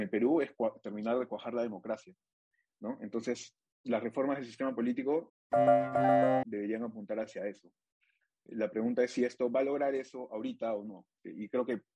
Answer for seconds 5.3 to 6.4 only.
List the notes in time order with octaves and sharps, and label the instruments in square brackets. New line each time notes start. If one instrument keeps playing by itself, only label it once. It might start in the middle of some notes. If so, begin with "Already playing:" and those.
[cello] C3 [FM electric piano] D5 F5
[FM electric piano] D5 F5
[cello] C3 [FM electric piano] D5 F5
[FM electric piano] G5
D5 F5
C5 D#5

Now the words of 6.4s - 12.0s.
deberían apuntar hacia eso. La pregunta es si esto va a lograr eso ahorita o no. Y creo que